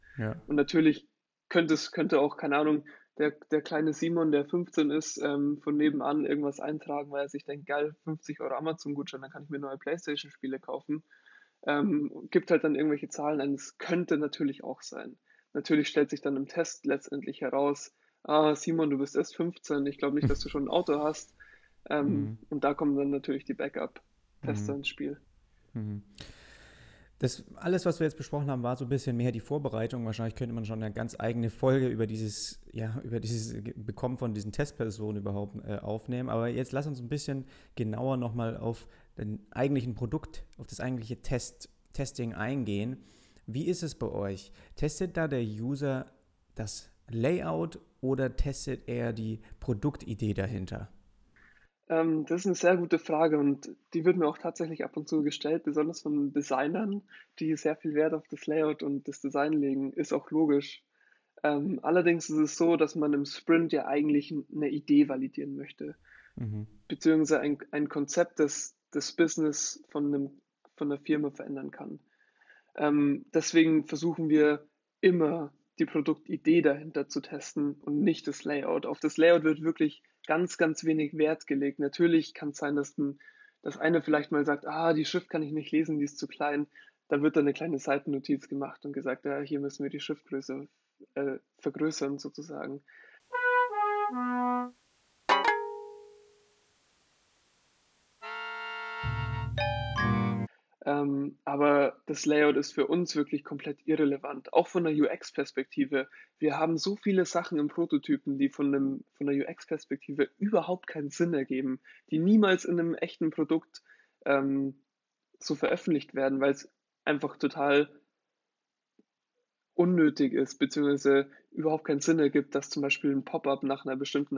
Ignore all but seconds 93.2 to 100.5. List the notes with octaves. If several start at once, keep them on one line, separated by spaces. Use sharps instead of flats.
B4
G#4
B3
G3 C#4 G#4 B5
G#4 A#4
A3 F5 A#5
C#2 A2 C3
D5 G5 G#5
G2 A#2 F#4 C6 D6 G#6 A#6